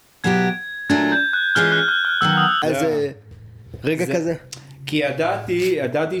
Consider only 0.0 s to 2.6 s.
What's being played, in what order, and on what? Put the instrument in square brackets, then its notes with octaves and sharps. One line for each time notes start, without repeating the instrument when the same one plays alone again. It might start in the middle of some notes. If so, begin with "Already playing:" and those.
[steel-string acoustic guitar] B2 F#3 B3 E4 G4 [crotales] G#6
[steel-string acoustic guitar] A#2 F#3 A3 D4 [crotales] G#6
[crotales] G6
F#6
[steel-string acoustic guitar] E3 G#3 C#4 F4 [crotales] F6
[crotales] F#6
F#6
F6
[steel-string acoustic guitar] D#3 F#3 B3 [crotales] E6
[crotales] D#6